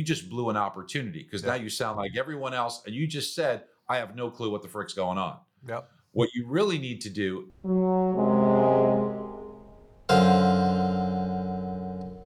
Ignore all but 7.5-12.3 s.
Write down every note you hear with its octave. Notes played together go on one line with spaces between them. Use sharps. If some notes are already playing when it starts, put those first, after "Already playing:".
F#3
F#2 C3 G#3
F#2 D3 C5 F5